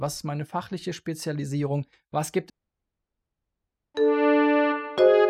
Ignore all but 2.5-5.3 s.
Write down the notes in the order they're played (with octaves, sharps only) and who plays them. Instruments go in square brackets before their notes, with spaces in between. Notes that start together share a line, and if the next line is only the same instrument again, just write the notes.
[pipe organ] D4 [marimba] A4
[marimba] F#4 C5 D#5 [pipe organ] G#4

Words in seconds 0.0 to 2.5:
Was ist meine fachliche Spezialisierung? Was gibt